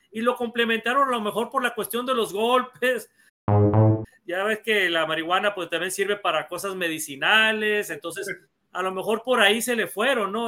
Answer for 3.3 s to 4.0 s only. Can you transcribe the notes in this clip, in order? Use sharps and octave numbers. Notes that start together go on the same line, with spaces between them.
G#2
A2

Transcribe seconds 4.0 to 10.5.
Ya ves que la marihuana pues también sirve para cosas medicinales, entonces a lo mejor por ahí se le fueron, ¿no?